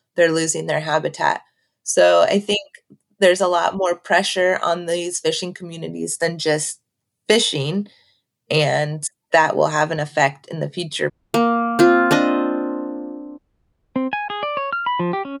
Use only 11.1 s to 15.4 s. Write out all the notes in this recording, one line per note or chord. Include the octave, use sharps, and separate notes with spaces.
A#3
C4 F4
C4 D4 D#5
C4
G#5
G#4
D5
C#5
F6
B5
F3
G4
C#4